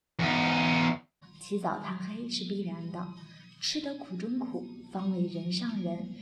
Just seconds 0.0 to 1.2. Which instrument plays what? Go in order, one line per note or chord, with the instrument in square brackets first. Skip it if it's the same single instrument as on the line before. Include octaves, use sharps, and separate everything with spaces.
[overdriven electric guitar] E2 D#4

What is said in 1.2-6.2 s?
起早贪黑是必然的，吃得苦中苦，方为人上人。